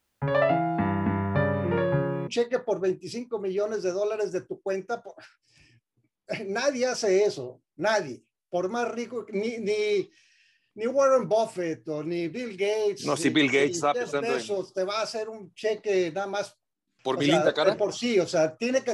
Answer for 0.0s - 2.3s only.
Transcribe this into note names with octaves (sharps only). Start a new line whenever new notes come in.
C#3
C#5
D5
E5
E3 F5
G2
G2
C#3 D5
F3
A#4
C#5
C#3